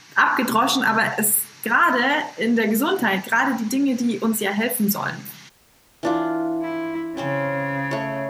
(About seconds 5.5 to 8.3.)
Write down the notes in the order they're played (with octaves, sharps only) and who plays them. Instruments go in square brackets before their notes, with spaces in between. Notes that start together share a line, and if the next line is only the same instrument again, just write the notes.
[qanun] E3 D4 F4
[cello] E4
[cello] C#3 [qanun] C4 C#4 C5
[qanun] A3 C#5